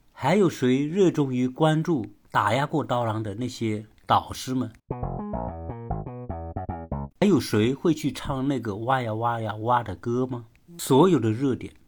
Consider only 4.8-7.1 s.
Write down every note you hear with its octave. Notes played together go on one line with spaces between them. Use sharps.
B2
F1
G#3
A#1
E2
A#2
G#1
B2
E2
F#2
E2
C#2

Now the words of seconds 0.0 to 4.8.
还有谁热衷于关注打压过刀郎的那些导师们？